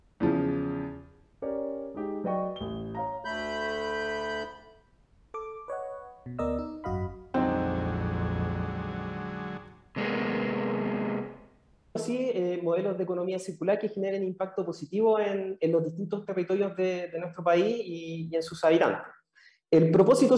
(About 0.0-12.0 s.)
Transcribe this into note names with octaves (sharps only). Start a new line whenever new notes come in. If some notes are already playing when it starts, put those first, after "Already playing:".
E2 C#3 F3
C#4 G4 A#4 C#5 D5
G#3 D#4 G4
F#3 B4 D5 D#5 G5 C#6
A1 G7
C#5 F5 A#5
D2 A3 B5 G6
A4 D6
B4 C#5 D#5 F#5
B2
D2 B3 A#4 D5 D#5 E6
D#4
G#1 F#2 F#4 D#5 F5 B5
A#1 F2 D3 F#3 G#3 C4 D#4
C3 G#3 A#3 B3